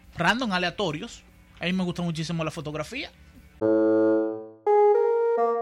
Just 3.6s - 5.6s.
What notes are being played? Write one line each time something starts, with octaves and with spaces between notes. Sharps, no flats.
A2
G#4
A#4
A#3